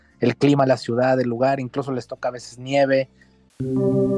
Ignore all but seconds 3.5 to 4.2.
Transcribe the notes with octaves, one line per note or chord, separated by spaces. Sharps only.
C3
G3
C3